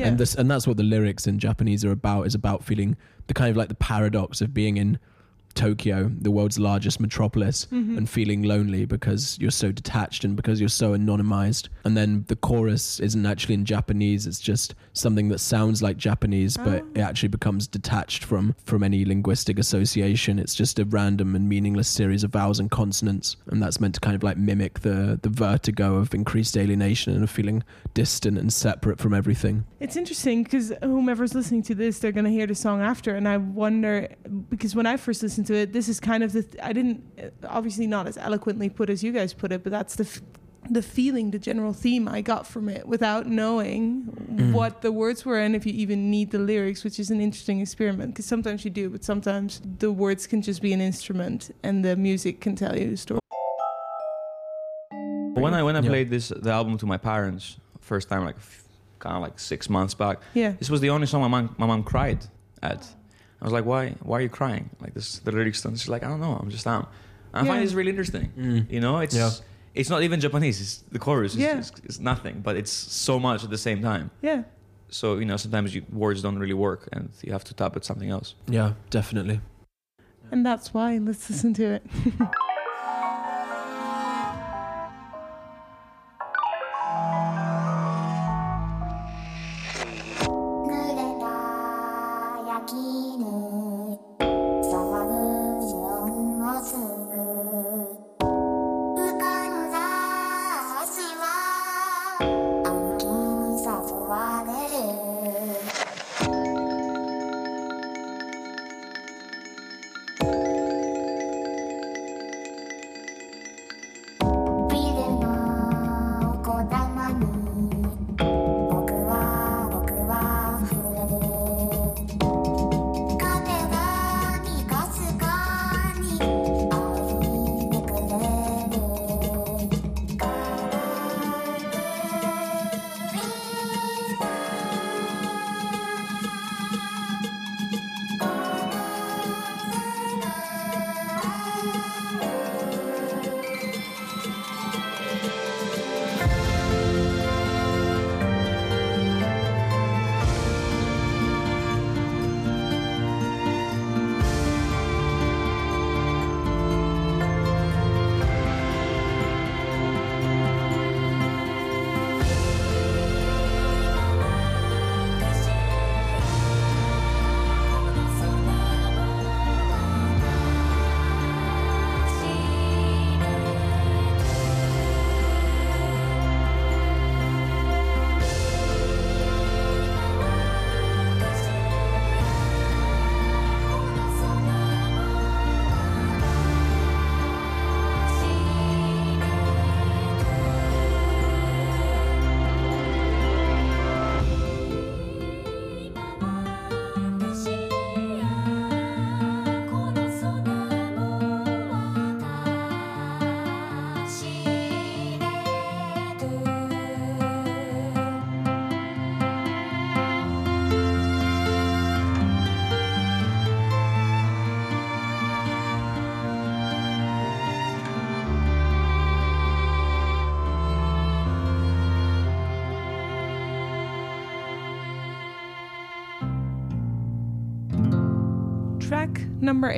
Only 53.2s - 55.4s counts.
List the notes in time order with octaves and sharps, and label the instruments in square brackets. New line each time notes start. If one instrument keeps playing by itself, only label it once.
[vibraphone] C5 C#5 E5 F5 G5 A5
E5 F5 G5 G#5 D#6 E6
D#5
G#3 D4 D5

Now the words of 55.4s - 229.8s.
But when I when I Yeah. played this the album to my parents first time, like kind of like six months back, yeah, this was the only song my mom my mom cried at. I was like, why why are you crying? Like this the lyrics. And she's like, I don't know, I'm just am. And I Yeah. find this really interesting. Mm. You know, it's Yeah. it's not even Japanese. It's the chorus. Is, Yeah. is, is nothing, but it's so much at the same time. yeah. So you know, sometimes you, words don't really work, and you have to tap at something else. Yeah, definitely. And that's why. Let's listen to it. number